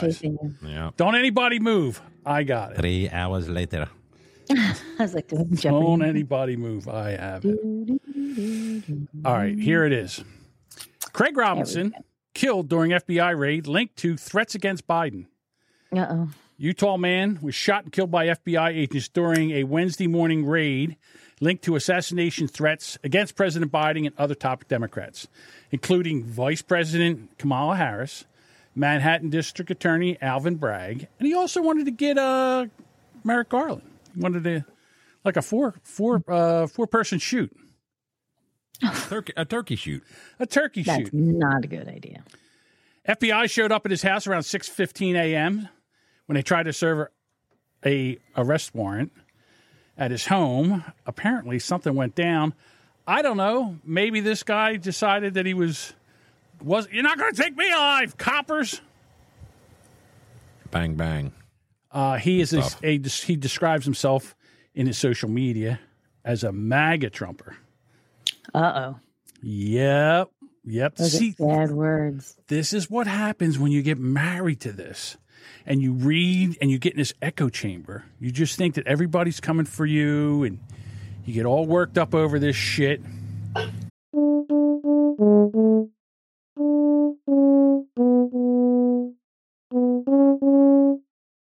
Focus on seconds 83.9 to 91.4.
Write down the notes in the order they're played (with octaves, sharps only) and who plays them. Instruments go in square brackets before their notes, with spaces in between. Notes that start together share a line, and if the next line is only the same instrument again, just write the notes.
[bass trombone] D4
D4
D4
G#3
A3
D4
C#4
B3
B3
B3
C#4
C#4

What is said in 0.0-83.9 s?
faith in you. Yeah. Don't anybody move. I got it. Three hours later. I was like, Don't Jeopardy. anybody move. I have it. All right, here it is. Craig Robertson killed during FBI raid linked to threats against Biden. Uh oh. Utah man was shot and killed by FBI agents during a Wednesday morning raid linked to assassination threats against President Biden and other top Democrats, including Vice President Kamala Harris, Manhattan District Attorney Alvin Bragg, and he also wanted to get uh, Merrick Garland. He wanted to like a four four uh, four person shoot, Turkey, a turkey shoot. a turkey That's shoot. not a good idea. FBI showed up at his house around 6:15 a.m. when they tried to serve a arrest warrant at his home. Apparently, something went down. I don't know. Maybe this guy decided that he was was you're not going to take me alive, coppers. Bang, bang. Uh, he is a, a he describes himself in his social media as a MAGA Trumper. Uh oh. Yep, yep. Those See, bad words. this is what happens when you get married to this and you read and you get in this echo chamber. You just think that everybody's coming for you and you get all worked up over this shit.